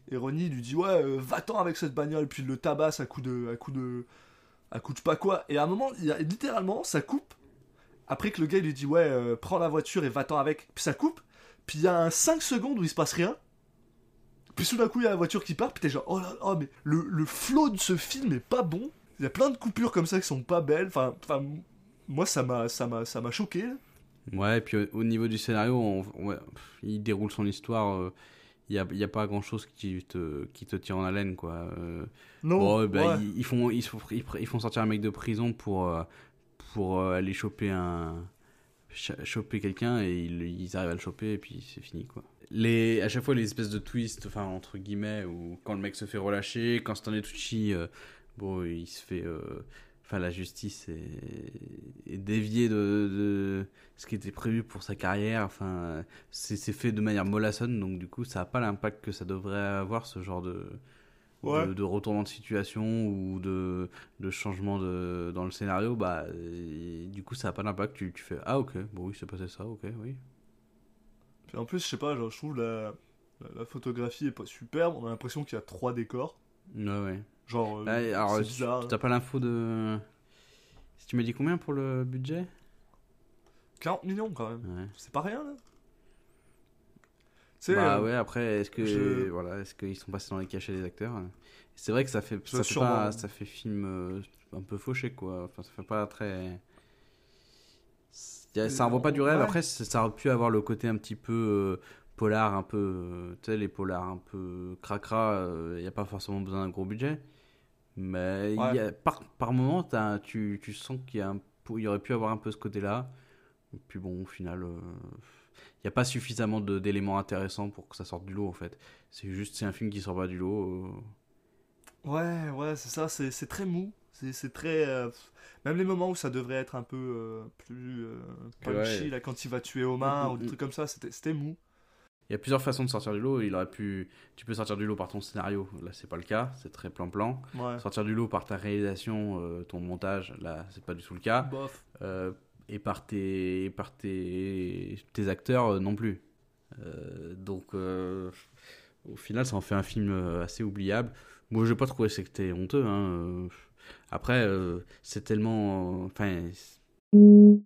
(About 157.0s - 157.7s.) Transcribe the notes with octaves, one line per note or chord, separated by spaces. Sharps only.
G#3